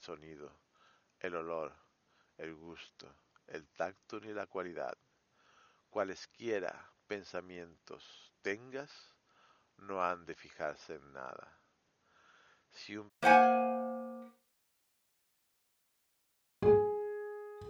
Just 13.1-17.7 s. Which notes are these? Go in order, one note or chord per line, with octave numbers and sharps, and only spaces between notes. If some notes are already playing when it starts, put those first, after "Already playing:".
A#3 C5 F#5 G#5
G#4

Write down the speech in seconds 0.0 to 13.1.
sonido, el olor, el gusto, el tacto ni la cualidad. Cualesquiera pensamientos tengas, no han de fijarse en nada. Si un